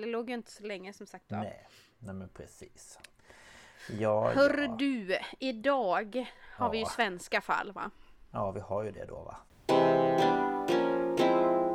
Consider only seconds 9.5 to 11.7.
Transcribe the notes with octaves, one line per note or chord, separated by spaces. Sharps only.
C3 E3 G#3
G3 B3 D4
F3 A#3 C#4
F3 G#3 C4 E4